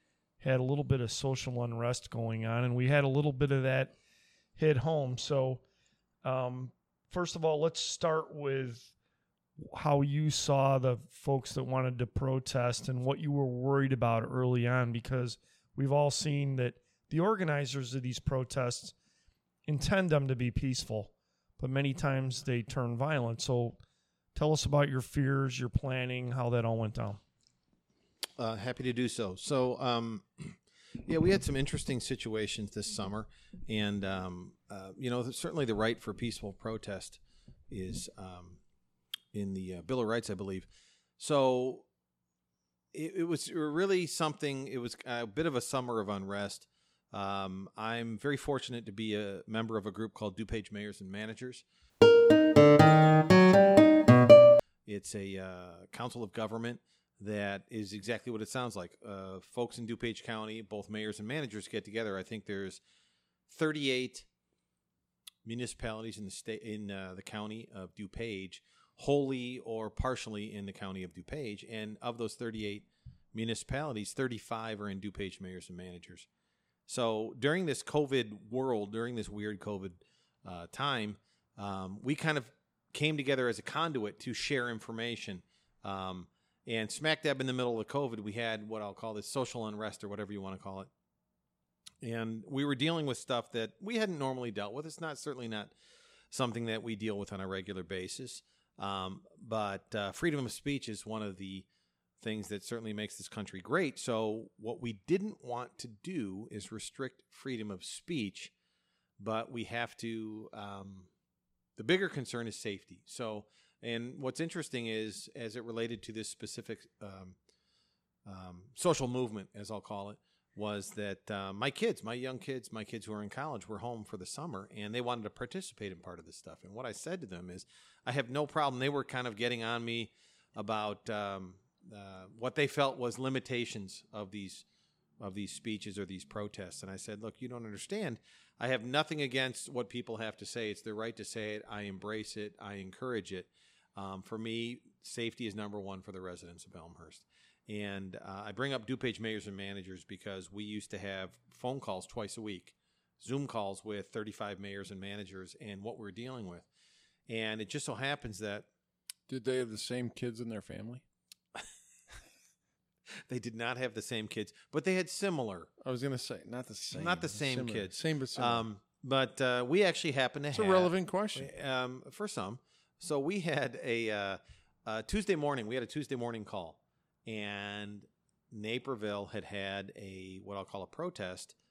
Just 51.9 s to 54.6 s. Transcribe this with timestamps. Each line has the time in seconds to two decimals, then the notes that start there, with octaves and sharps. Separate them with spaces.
52.02 A#4
52.30 D#4
52.56 D3
52.79 D#3
53.30 F#3
53.53 G3
53.77 D#4
54.08 B2
54.30 D5